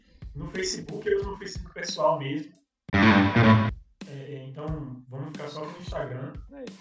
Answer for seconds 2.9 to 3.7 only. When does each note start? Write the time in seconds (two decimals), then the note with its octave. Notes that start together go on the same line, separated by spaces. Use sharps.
2.94 G2
3.02 A2
3.11 G2
3.36 A#2
3.43 A2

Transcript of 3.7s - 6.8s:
É, é, então, vamos ficar só no Instagram, é